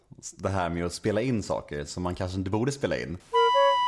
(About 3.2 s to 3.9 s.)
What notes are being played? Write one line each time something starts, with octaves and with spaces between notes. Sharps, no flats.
A#4 B5
C#5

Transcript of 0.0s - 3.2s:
Det här med att spela in saker som man kanske inte borde spela in.